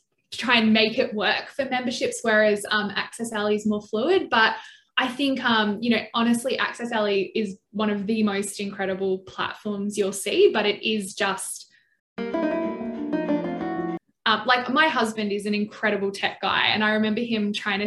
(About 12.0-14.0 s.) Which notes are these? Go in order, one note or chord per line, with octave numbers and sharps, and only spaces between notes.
G3 A#3
A#3 E4
D#4
F#3 E4
A3
A#3
D4
F3 D#4
A3 D4
C4 F4
E4 F#4
F3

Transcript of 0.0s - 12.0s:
try and make it work for memberships, whereas um, AccessAlly is more fluid. But I think, um, you know, honestly, AccessAlly is one of the most incredible platforms you'll see, but it is just